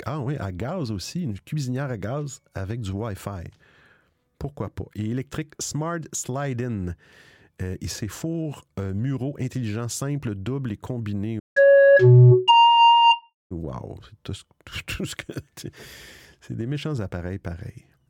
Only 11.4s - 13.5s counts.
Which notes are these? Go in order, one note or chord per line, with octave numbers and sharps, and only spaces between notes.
C#5
B2
A#5